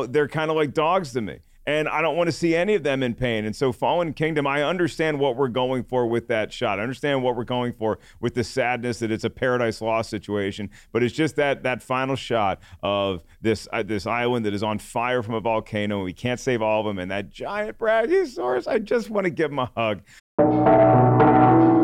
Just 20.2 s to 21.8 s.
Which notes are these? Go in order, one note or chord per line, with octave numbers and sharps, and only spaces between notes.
B1 D5
B1 E5
B2
B1
E3